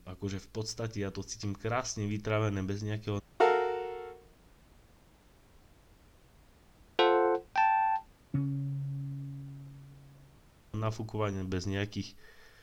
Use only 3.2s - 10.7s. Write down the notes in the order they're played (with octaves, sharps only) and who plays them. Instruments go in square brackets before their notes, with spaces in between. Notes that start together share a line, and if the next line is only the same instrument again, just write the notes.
[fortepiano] F#4 A4 A#4 F5
[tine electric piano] F4 A4 C5 F#5
G5 A5
[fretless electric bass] C#3 C#4